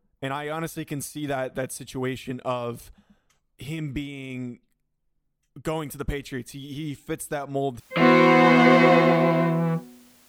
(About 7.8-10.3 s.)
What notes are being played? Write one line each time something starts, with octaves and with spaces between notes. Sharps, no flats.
E3 B3 F#4 C5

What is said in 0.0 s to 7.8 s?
And I honestly can see that that situation of him being going to the Patriots. He he fits that mold.